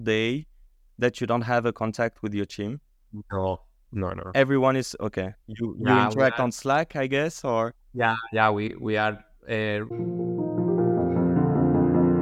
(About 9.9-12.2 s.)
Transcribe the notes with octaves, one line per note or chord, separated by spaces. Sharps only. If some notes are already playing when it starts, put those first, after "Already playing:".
Already playing: A#2 F4
F3
A#2
F3 D#4
F3
G4
A#2
F2
F2
D3
F2
F2
F2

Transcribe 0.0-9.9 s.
day that you don't have a contact with your team. No, no, no. Everyone is okay. You you yeah, interact are, on Slack, I guess, or yeah, yeah. We we are uh,